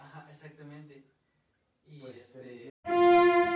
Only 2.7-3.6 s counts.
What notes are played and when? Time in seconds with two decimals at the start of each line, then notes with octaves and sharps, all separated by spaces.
2.88 F4